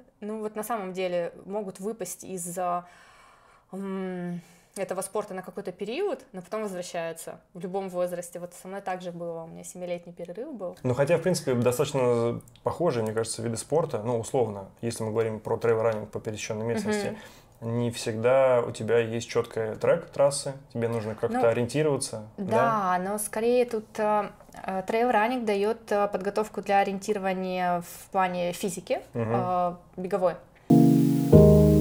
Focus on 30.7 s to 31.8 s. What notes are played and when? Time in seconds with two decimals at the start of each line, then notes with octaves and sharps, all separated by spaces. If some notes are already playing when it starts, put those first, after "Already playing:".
Already playing: C#3 E3 A#3
31.32 D#2 D#3 G#3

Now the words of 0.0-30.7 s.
ну, вот на самом деле могут выпасть из а, м, этого спорта на какой-то период, но потом возвращаются в любом возрасте. Вот со мной также было, у меня семилетний перерыв был. Ну, хотя, в принципе, достаточно похожие, мне кажется, виды спорта, ну, условно, если мы говорим про трейл-раннинг по пересеченной местности, не всегда у тебя есть четкая трек трассы, тебе нужно как-то Ну, ориентироваться. Да, но скорее тут э, э, трейл-раннинг дает э, подготовку для ориентирования в плане физики э, беговой.